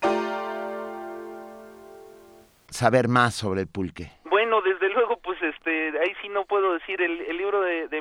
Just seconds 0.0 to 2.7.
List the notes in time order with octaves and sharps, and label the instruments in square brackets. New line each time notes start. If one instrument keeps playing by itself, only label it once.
[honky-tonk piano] A3 F4 G4 D5 A#5 D#7